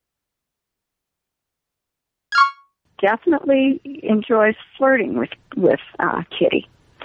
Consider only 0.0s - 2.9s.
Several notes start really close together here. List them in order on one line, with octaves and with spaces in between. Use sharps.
G#6 F6 C#6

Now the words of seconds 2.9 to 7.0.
definitely enjoys flirting with with uh, Kitty,